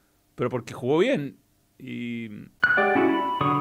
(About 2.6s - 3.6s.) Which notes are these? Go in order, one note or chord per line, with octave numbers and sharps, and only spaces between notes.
F#6
G#3 G4 D5 F#5
C#4 E4 F#4
B5
D3 F#3 C#6 D#6